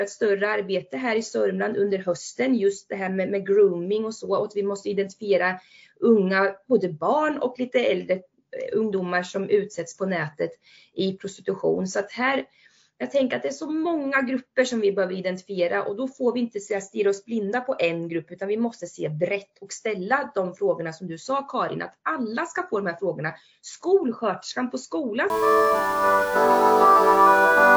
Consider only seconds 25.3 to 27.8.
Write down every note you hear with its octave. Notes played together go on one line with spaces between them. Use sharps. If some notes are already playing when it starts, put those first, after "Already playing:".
Already playing: A3 E4
D5
G3 D4
B4
B4
G3 B3 E4 A4
A4
A4
G4
G3 E4 A4
D5
D5
B4
G3 B3 D4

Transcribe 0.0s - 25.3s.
ett större arbete här i Sörmland under hösten just det här med, med grooming och så. Och att vi måste identifiera unga, både barn och lite äldre ungdomar som utsätts på nätet i prostitution. Så att här, jag tänker att det är så många grupper som vi behöver identifiera och då får vi inte stirra oss blinda på en grupp utan vi måste se brett och ställa de frågorna som du sa Karin, att alla ska få de här frågorna. Skolsköterskan på skolan